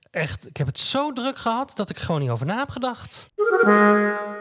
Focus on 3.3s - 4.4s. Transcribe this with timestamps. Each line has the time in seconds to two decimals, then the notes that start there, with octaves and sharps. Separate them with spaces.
3.38 G#4
3.45 A#4
3.52 F#4
3.58 A#4
3.65 G#3